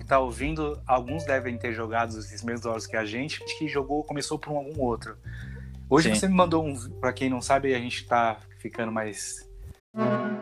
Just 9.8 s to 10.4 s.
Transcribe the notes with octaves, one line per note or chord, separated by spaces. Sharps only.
B2 G#3 A3
G#3